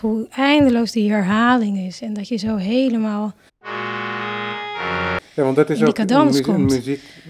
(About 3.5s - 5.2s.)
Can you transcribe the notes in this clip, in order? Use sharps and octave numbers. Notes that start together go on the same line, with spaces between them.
A#2 G#3 F#4
G#4
F2 C#3 F#3 A#4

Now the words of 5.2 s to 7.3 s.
ja, want dat is ook een, een muziek